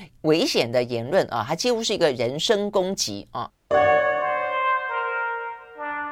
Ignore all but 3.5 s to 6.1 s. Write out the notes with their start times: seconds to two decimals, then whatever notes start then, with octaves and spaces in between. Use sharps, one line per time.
3.71 C#5 D5 F#5
4.20 C5
4.89 A#4
5.77 D4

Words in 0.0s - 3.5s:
危险的言论啊，他几乎是一个人身攻击啊。